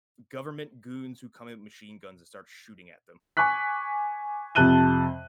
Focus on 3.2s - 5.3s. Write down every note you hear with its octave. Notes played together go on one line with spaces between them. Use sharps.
G#5 C#6 D6 F#6 B6
F2 C3 A5 F#6 D#7 G7